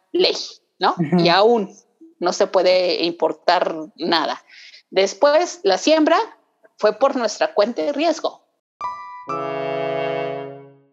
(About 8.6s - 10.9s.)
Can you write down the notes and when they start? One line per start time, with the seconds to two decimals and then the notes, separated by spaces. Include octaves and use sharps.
8.81 B5 D6
9.29 C#3 E3 D6 E6